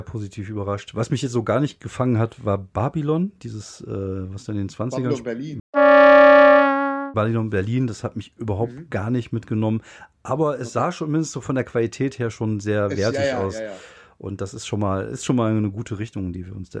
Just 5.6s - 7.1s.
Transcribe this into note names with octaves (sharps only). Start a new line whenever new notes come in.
C#4 D5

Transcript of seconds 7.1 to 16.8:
Babylon Berlin, das hat mich überhaupt Mhm. gar nicht mitgenommen. Aber es sah schon mindestens so von der Qualität her schon sehr Es- wertig ja, ja, aus. Ja, ja. Und das ist schon mal, ist schon mal eine gute Richtung, die wir uns da